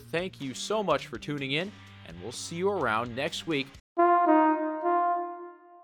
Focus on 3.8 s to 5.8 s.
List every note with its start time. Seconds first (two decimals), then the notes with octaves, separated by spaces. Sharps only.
3.98 F4
4.27 D#4
4.84 F4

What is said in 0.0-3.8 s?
Thank you so much for tuning in and we'll see you around next week